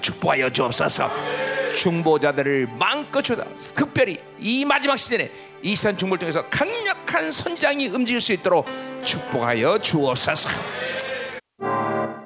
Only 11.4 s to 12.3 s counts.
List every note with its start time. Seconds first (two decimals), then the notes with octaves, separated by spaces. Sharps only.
11.61 A2 D3 G#3 A#3 G4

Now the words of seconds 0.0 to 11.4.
축복하여 주옵소서. 중보자들을 마음껏 주다 특별히 이 마지막 시즌에 이 시간 중보를 통해서 강력한 선장이 움직일 수 있도록 축복하여 주옵소서.